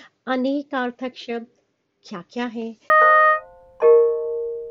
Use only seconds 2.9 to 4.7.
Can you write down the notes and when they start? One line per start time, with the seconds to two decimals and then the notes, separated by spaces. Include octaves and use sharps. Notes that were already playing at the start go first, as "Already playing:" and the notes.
Already playing: D#5
3.01 C5 F5 A5 C6
3.80 G4 A#4 D#5 A5 C6